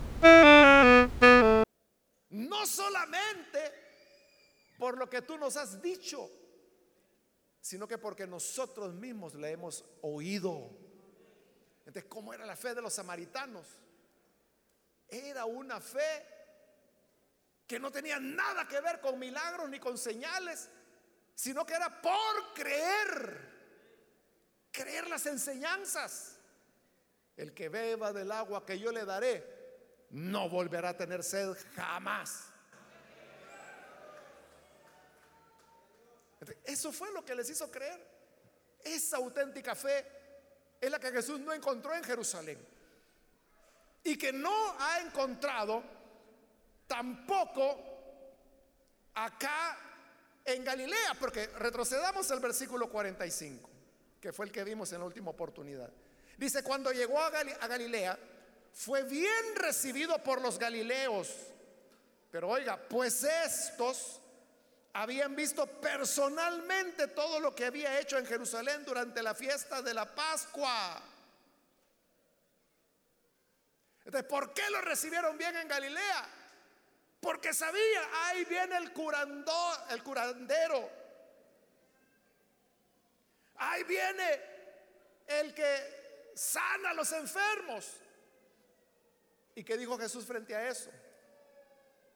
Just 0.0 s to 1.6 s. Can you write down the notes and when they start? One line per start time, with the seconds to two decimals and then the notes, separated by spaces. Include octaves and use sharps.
0.24 E4
0.44 D4
0.63 C#4
0.83 B3
1.22 B3
1.42 A3